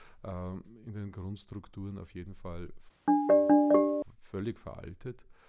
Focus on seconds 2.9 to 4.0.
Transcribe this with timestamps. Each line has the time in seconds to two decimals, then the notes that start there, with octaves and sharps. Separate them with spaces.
3.08 D4
3.29 G4 D5
3.50 D4
3.71 G4 D5